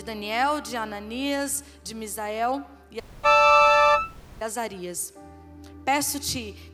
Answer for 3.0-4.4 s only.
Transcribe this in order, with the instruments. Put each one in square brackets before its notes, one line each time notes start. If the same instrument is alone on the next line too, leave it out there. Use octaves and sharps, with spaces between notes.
[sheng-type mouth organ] D5 A5 D6 [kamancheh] E6